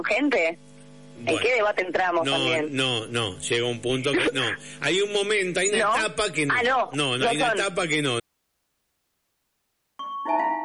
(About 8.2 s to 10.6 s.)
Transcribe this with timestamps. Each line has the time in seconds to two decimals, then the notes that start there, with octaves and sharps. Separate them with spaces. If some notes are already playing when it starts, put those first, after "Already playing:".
9.99 C#6
10.25 D#4 E4 C5 E5 G#5 A5
10.39 E4 F5 B5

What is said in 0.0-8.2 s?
gente. Bueno. ¿En qué debate entramos no, también? no, no, llega un punto que no. Hay un momento, hay una ¿No? etapa que no. Ah, no, no, no hay una son. etapa que no,